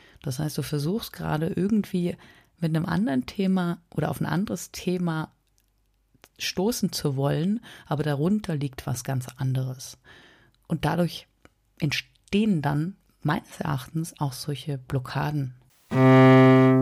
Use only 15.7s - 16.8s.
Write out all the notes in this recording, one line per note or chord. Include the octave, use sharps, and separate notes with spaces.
C3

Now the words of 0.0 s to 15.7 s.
Das heißt, du versuchst gerade irgendwie mit einem anderen Thema oder auf ein anderes Thema stoßen zu wollen, aber darunter liegt was ganz anderes. Und dadurch entstehen dann meines Erachtens auch solche Blockaden.